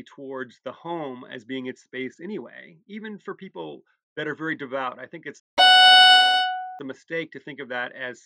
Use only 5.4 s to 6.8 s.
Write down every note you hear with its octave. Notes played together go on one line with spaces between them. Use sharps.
F#5